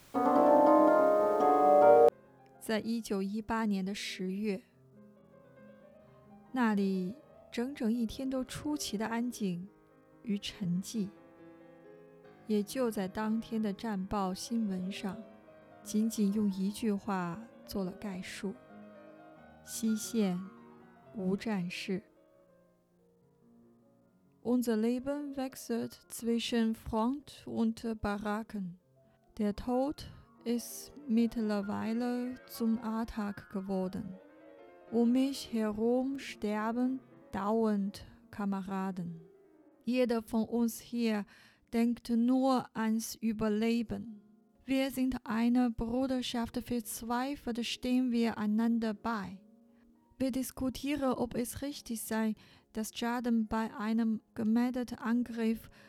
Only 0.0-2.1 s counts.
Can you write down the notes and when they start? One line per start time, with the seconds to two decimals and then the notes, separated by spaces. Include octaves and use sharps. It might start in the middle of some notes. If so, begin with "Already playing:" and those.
0.14 C3 B3 C#4
0.25 C4 D4
0.35 F3 G#3 D4 E4
0.46 D#4 F4
0.56 C#3
0.66 D#4 F4
0.77 E3 G#3
0.87 D#4 F4
0.98 C#3
1.19 F3 A3
1.40 D3 F#4 G#4
1.60 G3
1.81 A#2 G#4 A#4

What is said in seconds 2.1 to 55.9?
在一九一八年的十月，那里整整一天都出奇的安静与沉寂。也就在当天的战报新闻上，仅仅用一句话做了概述：西线。无战事。Unser Leben wechselt zwischen Front und Baracken. Der Tod ist mittlerweile zum Alltag geworden. Um mich herum sterben dauernd Kameraden. Jeder von uns hier denkt nur ans Überleben. Wir sind eine Bruderschaft verzweifelt, stehen wir einander bei. Wir diskutieren, ob es richtig sei, dass Jaden bei einem gemeldeten Angriff